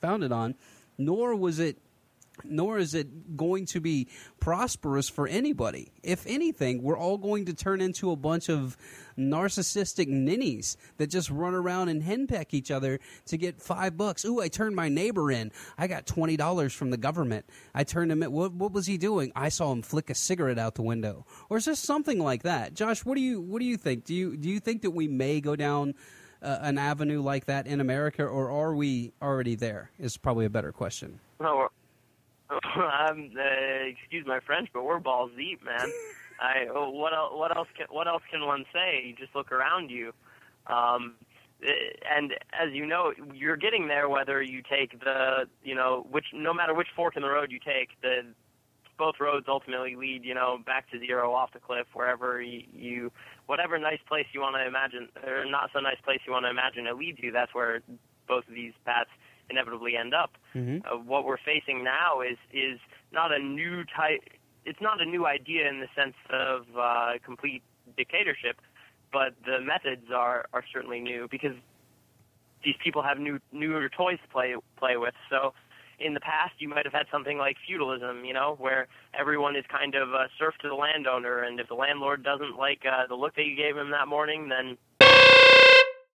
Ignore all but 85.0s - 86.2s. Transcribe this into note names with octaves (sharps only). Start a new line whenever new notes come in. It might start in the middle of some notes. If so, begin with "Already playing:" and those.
C5 C#5